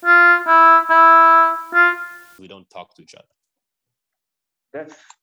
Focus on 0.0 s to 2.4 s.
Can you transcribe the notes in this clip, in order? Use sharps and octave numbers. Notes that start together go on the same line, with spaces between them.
F4
E4
E4
F4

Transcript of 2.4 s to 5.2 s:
we don't talk to each other. That's